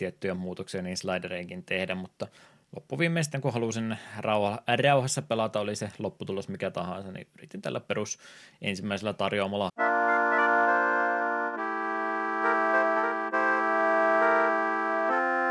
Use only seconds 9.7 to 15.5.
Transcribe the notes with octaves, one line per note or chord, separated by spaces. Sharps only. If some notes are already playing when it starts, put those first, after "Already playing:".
A#3 D4 F4 E5
F5
E5
D5
C5
A3 E4 G4
A#4
C5
A4
A#4
A3 E4 G4 C5
A#4
C4 F4 A4